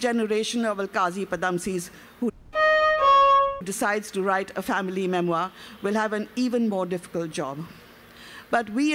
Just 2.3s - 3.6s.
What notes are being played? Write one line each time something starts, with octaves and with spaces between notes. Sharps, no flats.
D#5
C#5